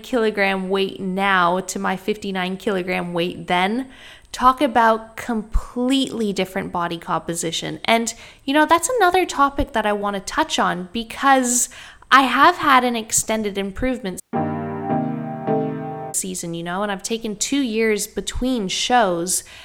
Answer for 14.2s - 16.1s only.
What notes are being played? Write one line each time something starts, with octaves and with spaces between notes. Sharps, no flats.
G2 D#3 G3 A#3
C3 D#3 A#3
C3 D#3 A3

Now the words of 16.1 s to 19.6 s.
season, you know, and I've taken two years between shows.